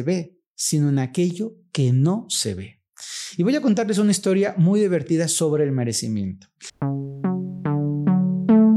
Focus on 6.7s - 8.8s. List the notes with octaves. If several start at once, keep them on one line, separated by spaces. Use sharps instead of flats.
C#3
F#3
D3
F#3
A3